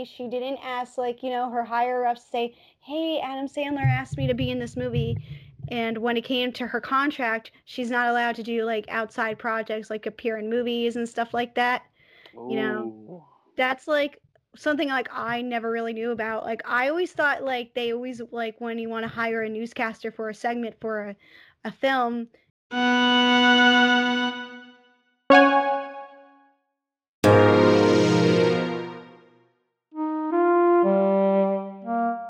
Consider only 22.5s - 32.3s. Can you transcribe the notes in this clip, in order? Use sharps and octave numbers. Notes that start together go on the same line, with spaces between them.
B3 F#5
C#4 C#5 F#5 G#5
G#2 B2 F3 A#4
D#4
F4
G3
A#3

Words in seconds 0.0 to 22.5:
She didn't ask, like, you know, her higher ups to say, hey, Adam Sandler asked me to be in this movie. And when it came to her contract, she's not allowed to do, like, outside projects, like appear in movies and stuff like that. You know, That's, like, something, like, I never really knew about. Like, I always thought, like, they always, like, when you want to hire a newscaster for a segment for a, a film,